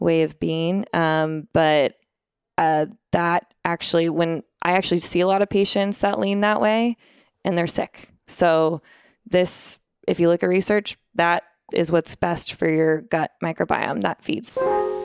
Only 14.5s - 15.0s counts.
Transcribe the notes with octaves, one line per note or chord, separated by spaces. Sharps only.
F#4 G#4 C5 A#5